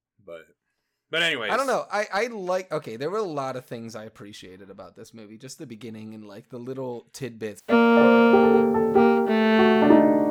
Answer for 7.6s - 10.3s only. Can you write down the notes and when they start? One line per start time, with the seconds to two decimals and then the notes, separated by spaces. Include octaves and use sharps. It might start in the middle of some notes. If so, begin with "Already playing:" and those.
7.69 A#3 D5
7.97 D5
8.01 C5
8.33 G4
8.43 A4
8.54 G4
8.74 A4
8.95 A#3 G4
9.28 A3
9.59 F#4
9.82 D4
9.90 D#4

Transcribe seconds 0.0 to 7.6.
but but anyways I don't know. I I like. Okay, there were a lot of things I appreciated about this movie. Just the beginning and like the little tidbits.